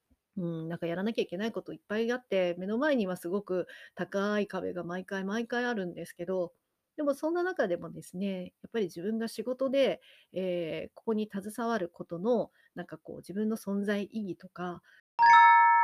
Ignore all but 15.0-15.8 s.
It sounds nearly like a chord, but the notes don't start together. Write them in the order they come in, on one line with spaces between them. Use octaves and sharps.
A#5 G#6 A6 C#7 E6